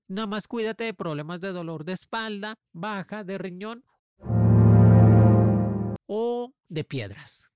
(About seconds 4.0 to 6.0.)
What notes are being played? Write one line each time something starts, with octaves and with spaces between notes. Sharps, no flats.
D#2 A2 F3 G3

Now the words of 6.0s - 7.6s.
o de piedras.